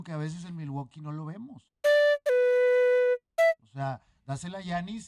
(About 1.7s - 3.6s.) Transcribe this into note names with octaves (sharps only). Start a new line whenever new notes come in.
D5
D5
B4
E5